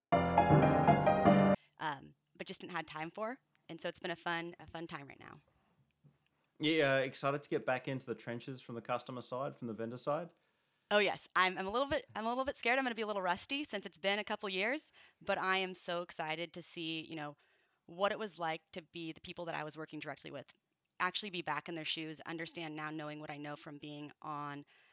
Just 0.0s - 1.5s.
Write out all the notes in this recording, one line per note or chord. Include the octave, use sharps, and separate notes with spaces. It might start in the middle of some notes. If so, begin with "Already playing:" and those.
F1 D5 F5
F5 G#5
D#2 D3 G3 C4
D#5 G5
G1 F5 G#5
D#5 G5
G2 D3 D5 F5